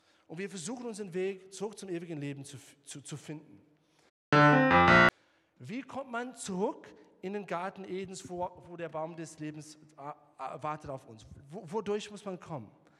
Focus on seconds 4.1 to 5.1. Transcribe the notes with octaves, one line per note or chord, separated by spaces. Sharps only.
D3
C4
F2
A#1